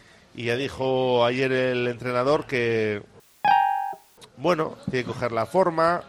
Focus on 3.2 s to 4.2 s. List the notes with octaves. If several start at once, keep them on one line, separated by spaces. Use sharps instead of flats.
G5 G#5 A#5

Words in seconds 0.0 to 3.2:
y ya dijo ayer el entrenador que,